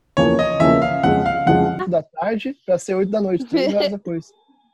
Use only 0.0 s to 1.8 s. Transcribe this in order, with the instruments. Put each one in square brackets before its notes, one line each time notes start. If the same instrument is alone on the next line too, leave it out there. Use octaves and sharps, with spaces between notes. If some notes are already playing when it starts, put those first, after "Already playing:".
[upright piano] E2 C#3 F3 A#3 C#4 [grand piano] C#5
[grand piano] D#5
[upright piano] E2 C#3 F3 A#3 C#4 [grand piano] E5
[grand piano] F5
[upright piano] F2 C#3 F3 G#3 [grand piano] F#5
[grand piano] F5
[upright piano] F2 C#3 F3 G#3 [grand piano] F#5